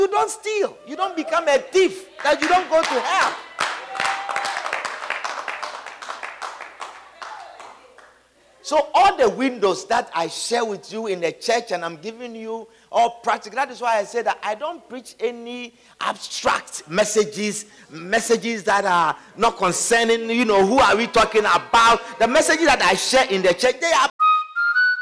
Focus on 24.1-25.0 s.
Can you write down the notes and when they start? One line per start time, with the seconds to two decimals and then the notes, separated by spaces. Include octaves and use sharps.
24.20 D#6
24.56 F6
24.74 F#6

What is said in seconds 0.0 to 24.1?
you don't steal. You don't become a thief. That you don't go to hell. So all the windows that I share with you in the church and I'm giving you all practical. That is why I say that I don't preach any abstract messages, messages that are not concerning, you know, who are we talking about? The messages that I share in the church, they are